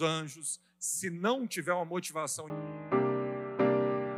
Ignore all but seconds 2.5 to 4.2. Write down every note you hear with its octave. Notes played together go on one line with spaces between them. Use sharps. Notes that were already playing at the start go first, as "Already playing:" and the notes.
Already playing: D#3 G#3 D4
C3 G3 A#3 D4 G4
C3 G3 A#3 D4 G4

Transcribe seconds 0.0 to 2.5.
anjos, se não tiver uma motivação